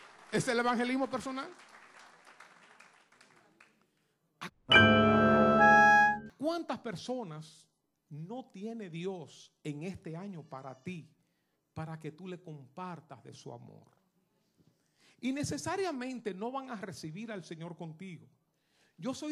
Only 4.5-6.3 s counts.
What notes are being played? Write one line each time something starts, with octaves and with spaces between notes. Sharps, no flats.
D2 G#2 E5 G6 D7 F#7
G#5